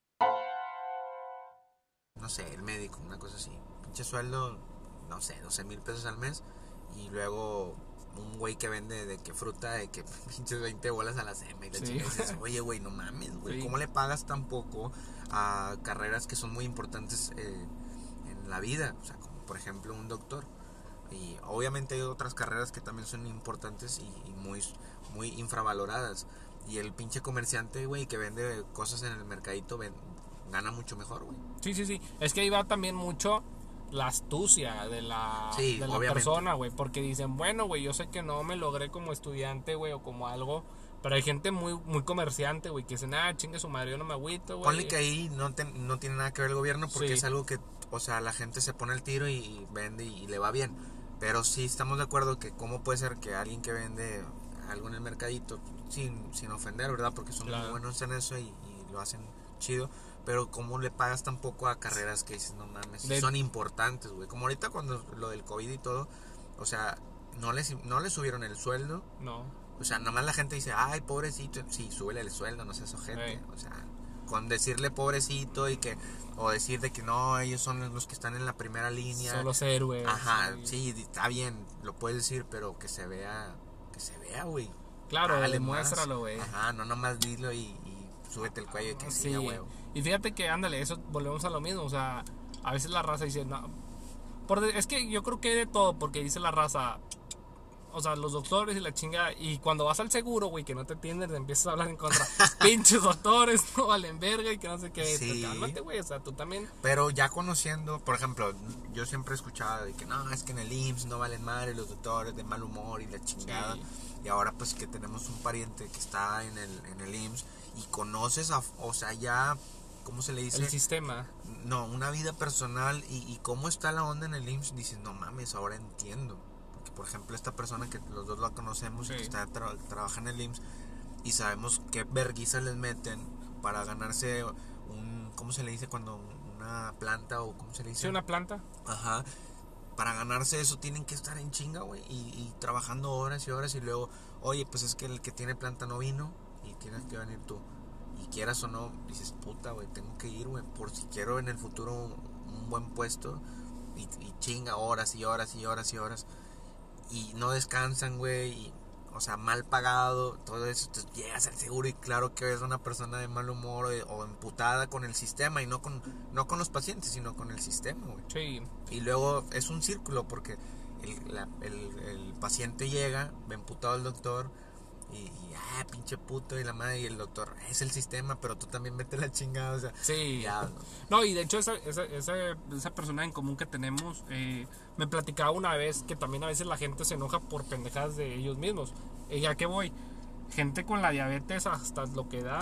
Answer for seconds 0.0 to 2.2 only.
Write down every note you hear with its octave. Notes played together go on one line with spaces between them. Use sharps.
C5 F5 F#5 A5 B5